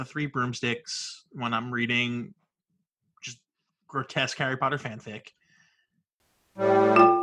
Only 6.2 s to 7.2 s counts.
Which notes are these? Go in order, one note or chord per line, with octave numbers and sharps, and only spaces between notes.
A2 G3
F4 G5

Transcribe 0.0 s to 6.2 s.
the Three Broomsticks when I'm reading just grotesque Harry Potter fanfic